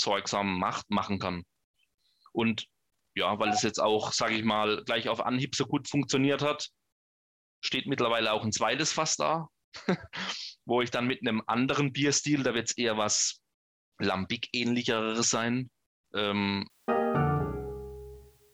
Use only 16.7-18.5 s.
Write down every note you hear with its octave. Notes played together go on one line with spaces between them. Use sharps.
A#3 G4 D#5 G#5 D#6 F6
F2 D3 A4 F#5 D6 F6
C2 G#4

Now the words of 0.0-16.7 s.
sorgsam macht, machen kann. Und ja, weil es jetzt auch, sage ich mal, gleich auf Anhieb so gut funktioniert hat, steht mittlerweile auch ein zweites Fass da, wo ich dann mit einem anderen Bierstil, da wird es eher was Lambic-ähnlicheres sein, ähm,